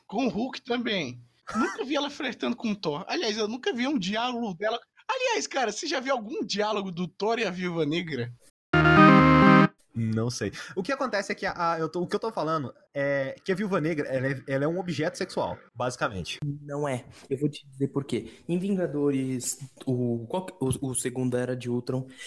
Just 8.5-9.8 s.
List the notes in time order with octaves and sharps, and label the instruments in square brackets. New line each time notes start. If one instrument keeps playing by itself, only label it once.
[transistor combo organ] D#2 F4
F4
D#3 G3 D#4
C4
D#2
D#3 G3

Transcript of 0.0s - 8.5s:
Com o Hulk também. Nunca vi ela flertando com o Thor. Aliás, eu nunca vi um diálogo dela. Aliás, cara, você já viu algum diálogo do Thor e a Viúva Negra?